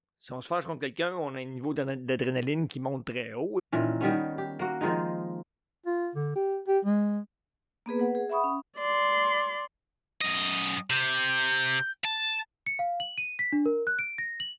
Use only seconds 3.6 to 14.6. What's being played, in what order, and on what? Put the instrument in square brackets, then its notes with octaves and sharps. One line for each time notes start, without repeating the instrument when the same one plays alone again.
[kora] A#2 D#3 E3 C#4
D#3 G3 B3 C#4
G4
A#3 F#4
D#3 F3 G#3 D#4
[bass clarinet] F4
D3
G4
G4
G#3
[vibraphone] A#3 B3 G#4 B4
B4 F#5
G#4
E5 F#5 B5 C#6 D#6
C#4
[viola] D5 C6
[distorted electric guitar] F#2 D#5
[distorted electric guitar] C3 [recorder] G6
[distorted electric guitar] A5
[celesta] C#7
F5
F#7
D#7
B6
D4
A#4
F#6
D7
A#6
F#7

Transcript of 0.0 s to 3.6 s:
Si on se fâche contre quelqu'un, on a un niveau d'adrénaline qui monte très haut.